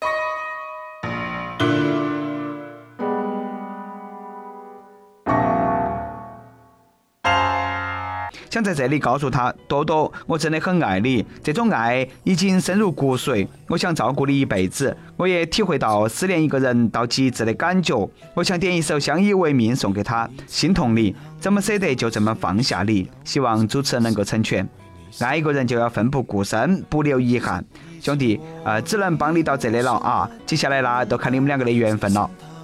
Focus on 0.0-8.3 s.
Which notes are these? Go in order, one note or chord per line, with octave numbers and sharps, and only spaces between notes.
D#5 B5 C#6 A#6
A#1
A#2 D3 E4 E5 F#6 G7
G3 G#3 B3
D#1 A#1 C3 A5 C#6 A#6
F#2 C5 F5 A5 F7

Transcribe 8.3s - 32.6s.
想在这里告诉他，多多，我真的很爱你，这种爱已经深入骨髓，我想照顾你一辈子。我也体会到思念一个人到极致的感觉，我想点一首《相依为命》送给他，心痛你。”怎么舍得就这么放下你？希望主持人能够成全。爱一个人就要奋不顾身，不留遗憾。兄弟，呃，只能帮你到这里了啊！接下来呢，都看你们两个的缘分了。